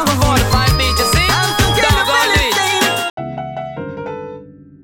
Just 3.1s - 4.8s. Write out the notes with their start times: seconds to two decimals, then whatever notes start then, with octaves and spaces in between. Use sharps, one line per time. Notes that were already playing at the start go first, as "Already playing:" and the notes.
3.17 C#2 C#3 E3 G#3 B3 E5 F#5
3.37 E5 F#5
3.57 E5 F#5
3.76 G#1 F#2 D3 G3 A#4 C5
3.97 A#4
4.06 A4 B4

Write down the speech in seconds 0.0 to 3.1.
I'm so kill the Philistine